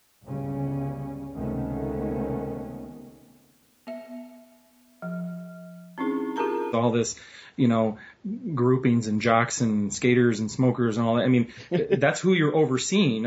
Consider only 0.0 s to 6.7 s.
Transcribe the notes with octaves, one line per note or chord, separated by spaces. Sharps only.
G1 C#2 C#3 G3 C#4
C#2 C3 D#3 A3 B3 C#4
B3 E5
F3
C4 C#4 D#4 E4 G#4
F4 G4 G#4 A#4 A5 A#5